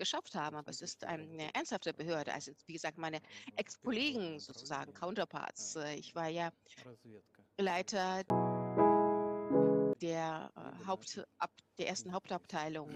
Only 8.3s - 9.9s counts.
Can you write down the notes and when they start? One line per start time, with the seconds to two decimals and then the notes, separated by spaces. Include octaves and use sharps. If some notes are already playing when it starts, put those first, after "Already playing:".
Already playing: B2 F#3 E4 G#4
8.77 G#3 E4 G#4
9.50 C#3 E3 G#3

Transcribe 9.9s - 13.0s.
der, Haupt, der ersten Hauptabteilung